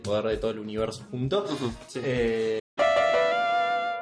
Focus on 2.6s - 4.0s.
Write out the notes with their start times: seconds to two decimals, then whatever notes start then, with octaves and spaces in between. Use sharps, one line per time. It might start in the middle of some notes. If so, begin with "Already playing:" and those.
2.79 D5 E5 F5
2.96 D5 F5
3.13 B4 D5
3.32 F5